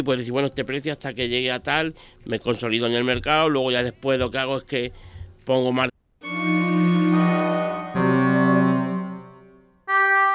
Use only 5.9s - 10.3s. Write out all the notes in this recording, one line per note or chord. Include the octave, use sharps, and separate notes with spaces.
F3 D4 D#4 F4 C#6
G2 D#5 F#5
C3 F#3 F#4 D5 C#6
G4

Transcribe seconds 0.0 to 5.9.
puedes decir, bueno, este precio hasta que llegue a tal, me consolido en el mercado, luego ya después lo que hago es que pongo más